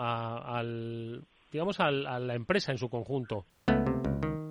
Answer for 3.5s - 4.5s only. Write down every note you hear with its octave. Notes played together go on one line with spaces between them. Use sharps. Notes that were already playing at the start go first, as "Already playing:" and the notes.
C#2 A3 B3
C3
C#2
D#3